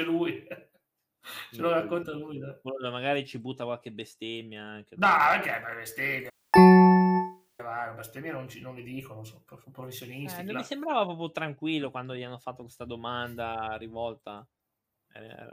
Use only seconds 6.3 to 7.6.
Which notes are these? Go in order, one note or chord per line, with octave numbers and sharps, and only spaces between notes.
F#3 F#4 A5